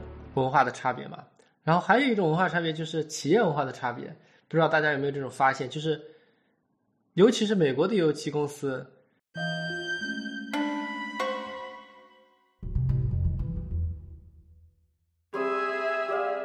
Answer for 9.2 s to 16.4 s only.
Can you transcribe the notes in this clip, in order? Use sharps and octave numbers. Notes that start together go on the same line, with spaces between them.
E3 D#5 F5 G6
F4
G#3 A3 C#4
D4 B5
F#4 C5 C#6
D1
C3
A1
F2
D#3
E3
D2
E2
G3 C4 G#4 E5 D#6
G4 D5 F5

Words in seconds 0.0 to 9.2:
文化的差别嘛。然后还有一种文化差别就是企业文化的差别，不知道大家有没有这种发现？就是尤其是美国的游戏公司，